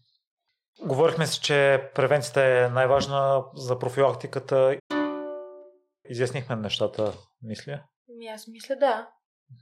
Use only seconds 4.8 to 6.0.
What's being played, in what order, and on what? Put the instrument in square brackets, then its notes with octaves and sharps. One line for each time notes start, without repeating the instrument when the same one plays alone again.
[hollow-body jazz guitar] D4 F#4 D5 B5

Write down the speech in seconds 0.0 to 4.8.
Говорихме си, че превенцията е най-важна за профилактиката.